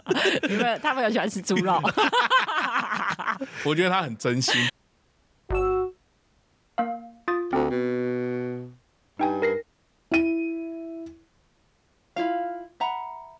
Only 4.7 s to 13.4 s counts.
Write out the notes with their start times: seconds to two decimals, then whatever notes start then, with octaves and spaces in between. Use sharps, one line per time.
5.50 G1 F#4 E6
6.78 A#3 F5
7.28 F4 D#6 A6
7.53 D2 C4
7.70 B2
9.19 G2 D#4 G5 G#5
9.42 A#4 A#6 C7
10.11 E4 D#7
12.16 E4 F4 F5
12.80 E5 F#5 A#5 B5